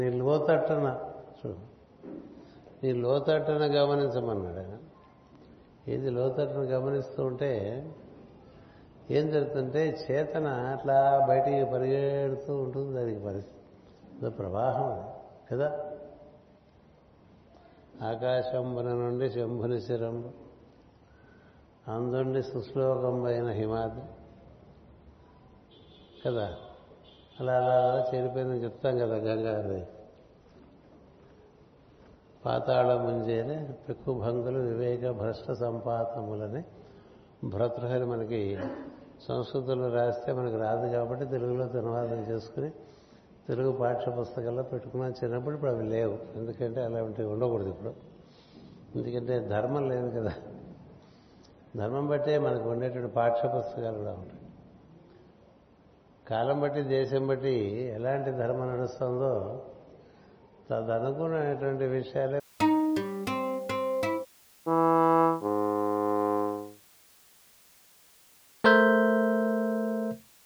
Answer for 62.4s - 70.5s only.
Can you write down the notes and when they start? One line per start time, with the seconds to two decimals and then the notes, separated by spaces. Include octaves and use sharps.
62.60 D#4
62.96 G3
63.27 C4
63.69 C4
64.03 E4
64.68 E3
65.43 G#2
68.64 A3 A#4 C5 E5 G6